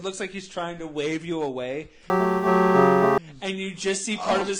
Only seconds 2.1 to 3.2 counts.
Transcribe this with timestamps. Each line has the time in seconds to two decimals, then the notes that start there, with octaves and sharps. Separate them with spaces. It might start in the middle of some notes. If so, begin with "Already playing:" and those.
Already playing: F#3 G4
2.19 A3
2.46 F#3
2.74 C#3
3.01 A3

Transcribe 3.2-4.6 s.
and you just see part of his